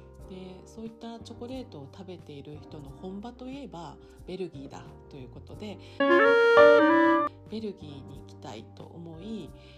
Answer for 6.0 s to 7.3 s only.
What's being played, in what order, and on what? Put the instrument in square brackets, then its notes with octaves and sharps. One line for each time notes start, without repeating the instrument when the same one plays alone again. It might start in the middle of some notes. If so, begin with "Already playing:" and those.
Already playing: [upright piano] C#4 C#5
[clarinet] F4
A4
A#4
[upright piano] D4 D5
[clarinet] D#4
E4